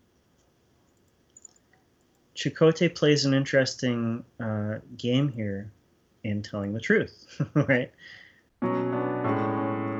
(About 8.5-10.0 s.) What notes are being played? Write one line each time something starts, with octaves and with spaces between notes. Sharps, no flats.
B2 F#3 C#4
B3 D4
A2 G#3 C#4
C#4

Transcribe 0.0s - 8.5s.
Chakotay plays an interesting uh, game here in telling the truth, right?